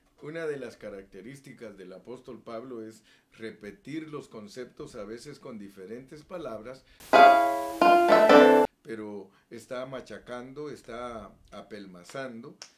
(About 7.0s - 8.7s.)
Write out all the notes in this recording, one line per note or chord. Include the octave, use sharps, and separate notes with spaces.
E4 G#4 C#5 F5
F4
A3 D5 E5
E3 C4 D4 A4 D5